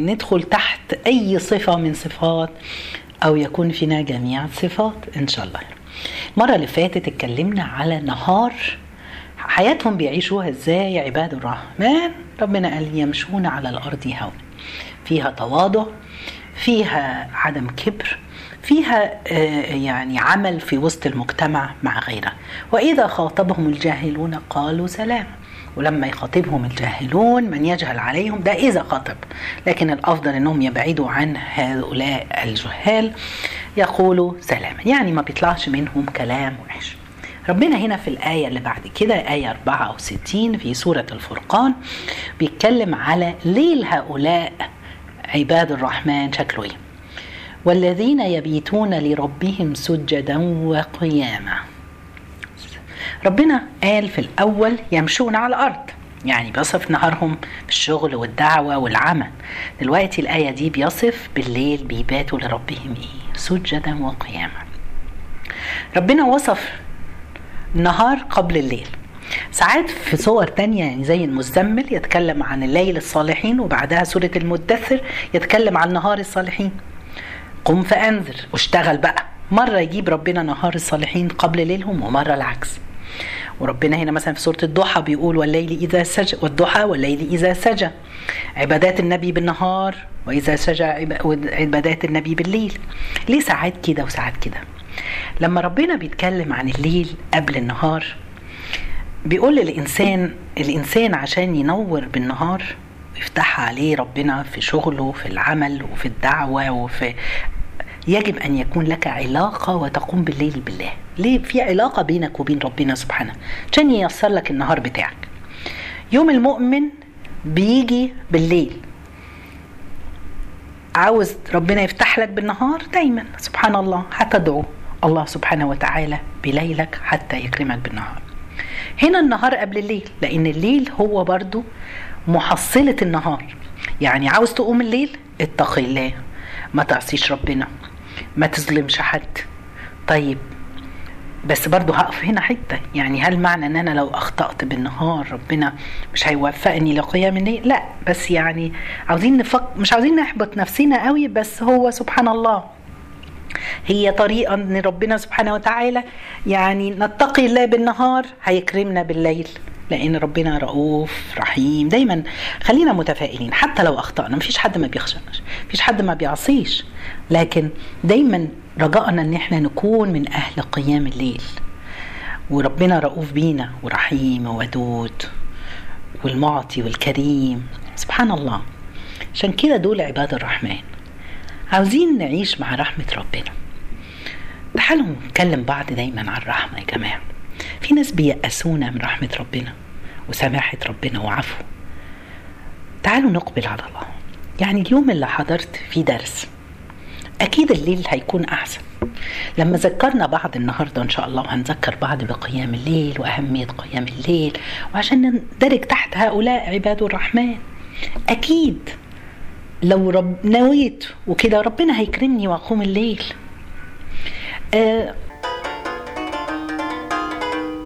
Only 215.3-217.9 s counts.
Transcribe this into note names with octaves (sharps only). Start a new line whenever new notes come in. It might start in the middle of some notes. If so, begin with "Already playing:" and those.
Already playing: D3
F3 G#4 B4
D3 F#4 A#4
B3 F4 G#4
D3
D#4 F#4
D3
D4 F4
D#3 D#4
D#3
D4 F4
B3
D#3 F4 G#4
B3
G#4 B4
D#3